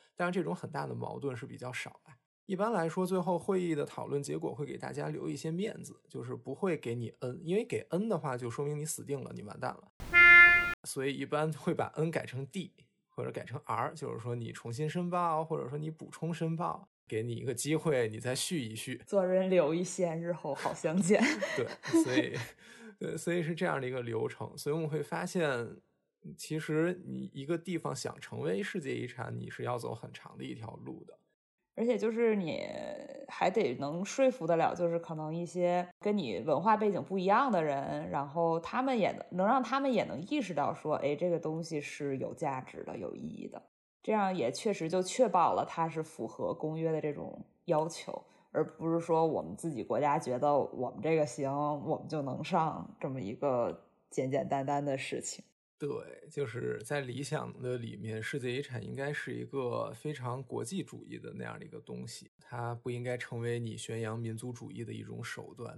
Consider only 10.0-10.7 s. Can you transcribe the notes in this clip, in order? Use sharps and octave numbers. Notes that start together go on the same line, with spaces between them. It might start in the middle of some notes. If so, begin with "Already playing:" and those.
F4